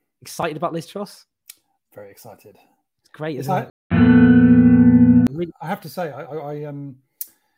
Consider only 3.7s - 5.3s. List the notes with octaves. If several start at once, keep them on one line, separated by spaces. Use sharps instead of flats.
F2 A#2 A3 B3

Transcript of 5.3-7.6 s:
Really- I have to say, I, I um,